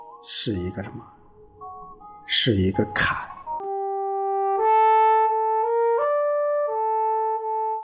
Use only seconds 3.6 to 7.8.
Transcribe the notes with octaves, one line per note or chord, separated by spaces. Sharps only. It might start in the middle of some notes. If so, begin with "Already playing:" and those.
Already playing: G4
A4
A4
A#4
D5
A4
A4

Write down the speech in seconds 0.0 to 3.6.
是一个什么？是一个坎，